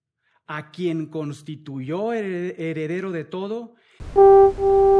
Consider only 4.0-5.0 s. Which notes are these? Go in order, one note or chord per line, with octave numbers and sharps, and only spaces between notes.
G4
G4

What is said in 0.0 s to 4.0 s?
a quien constituyó heredero de todo